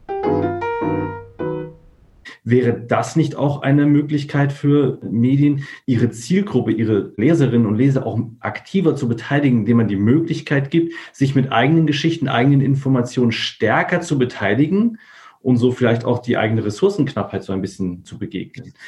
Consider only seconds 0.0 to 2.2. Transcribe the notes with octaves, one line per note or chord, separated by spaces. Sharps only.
G4
G2 D#3 F#3 B3 G#4
F4
A#4
G2 D#3 F#3 B3
D#3 F#3 B4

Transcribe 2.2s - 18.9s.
Wäre das nicht auch eine Möglichkeit für Medien, ihre Zielgruppe, ihre Leserinnen und Leser auch aktiver zu beteiligen, indem man die Möglichkeit gibt, sich mit eigenen Geschichten, eigenen Informationen stärker zu beteiligen? Und so vielleicht auch die eigene Ressourcenknappheit so ein bisschen zu begegnen.